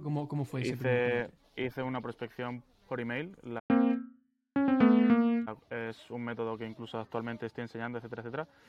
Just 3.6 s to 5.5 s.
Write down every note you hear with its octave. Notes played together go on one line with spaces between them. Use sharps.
A#3 C4
C#4
C4
A3 B3
A#3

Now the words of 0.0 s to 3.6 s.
¿Cómo, cómo fue ese hice, Hice una prospección por email.